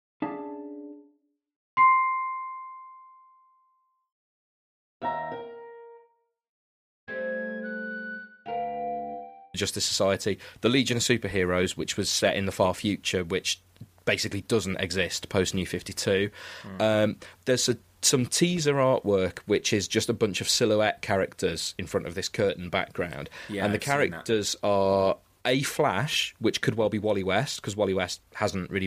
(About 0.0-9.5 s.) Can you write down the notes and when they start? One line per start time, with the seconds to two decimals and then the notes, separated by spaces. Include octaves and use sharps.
0.22 C#4 D4 G#4 E5 F5 A5
1.77 C6 C7
5.02 D#2 E5 G5 A#5
5.32 A#4
7.08 G3 A3 C4 G#6
7.63 F#6
8.46 D2 A#4 B4 F5 G5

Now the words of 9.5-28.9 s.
Justice Society, the Legion of Superheroes, which was set in the far future, which basically doesn't exist post New 52. Um, there's a, some teaser artwork which is just a bunch of silhouette characters in front of this curtain background. Yeah, and the I've characters are a Flash, which could well be Wally West, because Wally West hasn't really